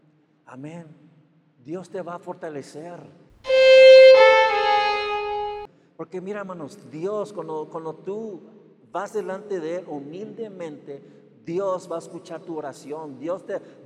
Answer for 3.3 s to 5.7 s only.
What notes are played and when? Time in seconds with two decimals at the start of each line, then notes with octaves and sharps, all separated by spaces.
3.48 C5
4.17 A4
4.51 G#4